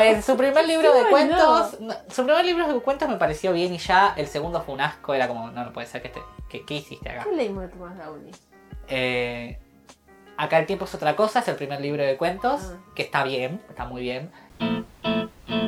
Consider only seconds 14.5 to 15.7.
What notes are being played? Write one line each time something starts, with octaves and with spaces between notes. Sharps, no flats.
A#2 F3 A3 E4
A#2 F3 A3 E4
A#2 F3 A3 E4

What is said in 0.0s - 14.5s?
Eh, su primer libro de cuentos, no, su primer libro de cuentos me pareció bien y ya el segundo fue un asco, era como, no, no puede ser que este, ¿qué, qué hiciste acá? ¿Qué leímos de Tomás Downey? Eh, acá el tiempo es otra cosa, es el primer libro de cuentos, Ah. que está bien, está muy bien.